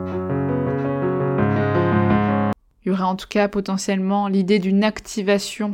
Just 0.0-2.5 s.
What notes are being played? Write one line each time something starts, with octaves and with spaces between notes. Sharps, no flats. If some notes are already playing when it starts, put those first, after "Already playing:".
Already playing: F#2
F#3
C#3
B3
C#3
C#4
F#3
C#3
G#2
G#3
F3
G#2
G#2
C#4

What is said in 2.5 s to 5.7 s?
Il y aurait en tout cas potentiellement l'idée d'une activation